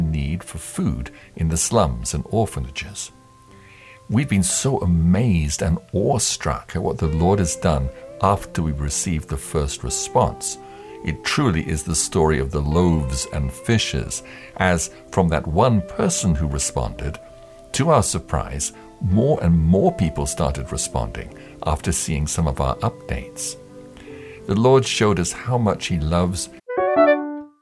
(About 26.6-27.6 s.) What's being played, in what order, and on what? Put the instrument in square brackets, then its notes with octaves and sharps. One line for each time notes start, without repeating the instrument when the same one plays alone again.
[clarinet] B4
[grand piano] F#4 [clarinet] C#5
[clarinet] D5
[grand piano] D4 [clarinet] E5
[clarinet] D5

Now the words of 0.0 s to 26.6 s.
need for food in the slums and orphanages. We've been so amazed and awestruck at what the Lord has done after we received the first response. It truly is the story of the loaves and fishes, as from that one person who responded, to our surprise, more and more people started responding after seeing some of our updates. The Lord showed us how much He loves